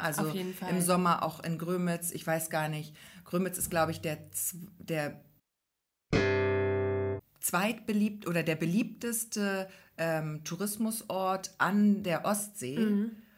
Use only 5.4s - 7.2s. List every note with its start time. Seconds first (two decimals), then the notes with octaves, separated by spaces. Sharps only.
6.13 G2 C3